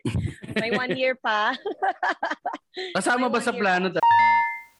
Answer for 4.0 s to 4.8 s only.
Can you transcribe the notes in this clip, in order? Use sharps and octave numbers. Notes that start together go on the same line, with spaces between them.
A#5
A6
C7